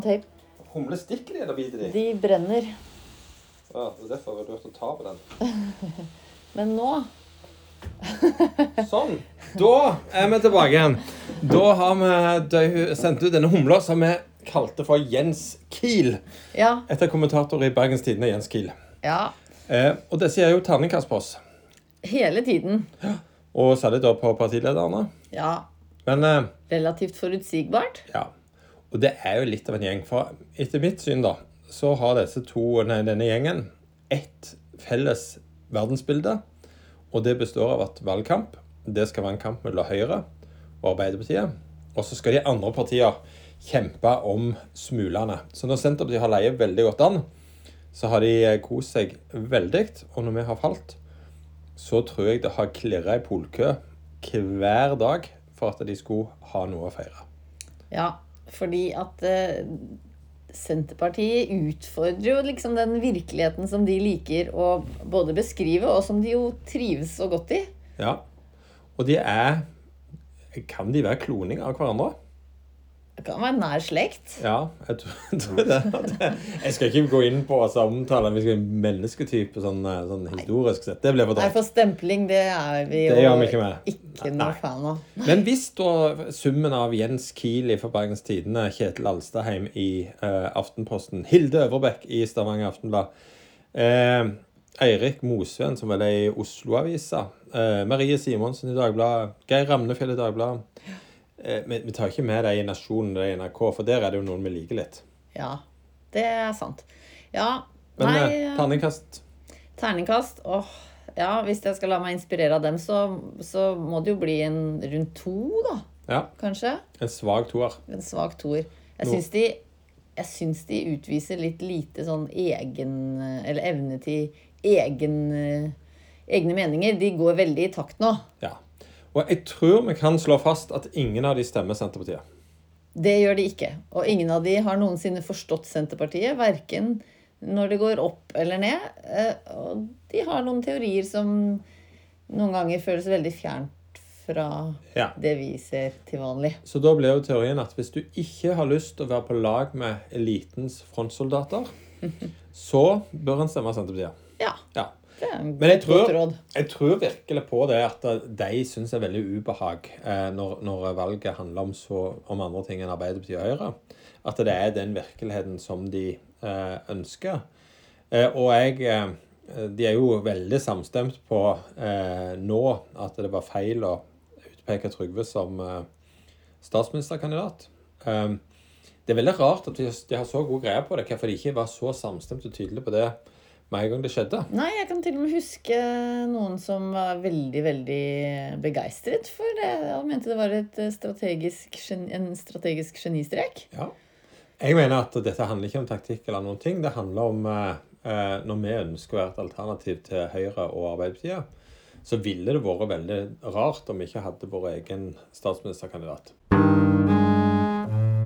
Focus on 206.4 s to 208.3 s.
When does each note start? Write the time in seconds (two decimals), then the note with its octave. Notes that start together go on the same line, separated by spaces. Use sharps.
206.52 G2 D#3
207.08 G#3
207.89 A2